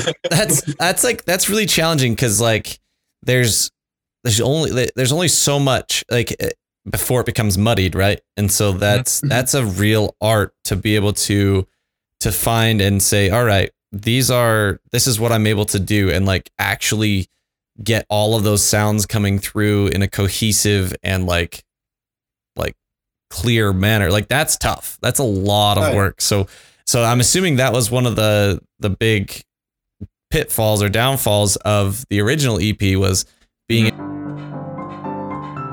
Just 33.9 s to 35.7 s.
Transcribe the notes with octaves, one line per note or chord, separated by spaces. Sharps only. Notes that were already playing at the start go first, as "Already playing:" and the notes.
Already playing: G1
G2 D3
G1
G2 E3 C4
G1 C6
G2 G3 C4 A5
D2 C6
C3 E6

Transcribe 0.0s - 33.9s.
that's that's like that's really challenging because like there's there's only there's only so much like eh, before it becomes muddied right and so that's that's a real art to be able to to find and say all right these are this is what i'm able to do and like actually get all of those sounds coming through in a cohesive and like like clear manner like that's tough that's a lot of work so so i'm assuming that was one of the the big pitfalls or downfalls of the original ep was being Mhm.